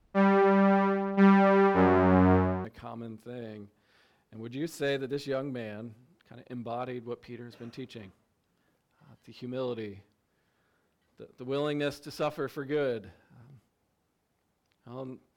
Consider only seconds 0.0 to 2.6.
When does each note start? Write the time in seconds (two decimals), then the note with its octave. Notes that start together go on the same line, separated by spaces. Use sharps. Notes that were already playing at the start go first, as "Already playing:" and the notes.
0.14 G3
1.17 G3
1.74 F#2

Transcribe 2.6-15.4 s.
a common thing. And would you say that this young man kind of embodied what Peter's been teaching? Uh, the humility, the, the willingness to suffer for good. Um, on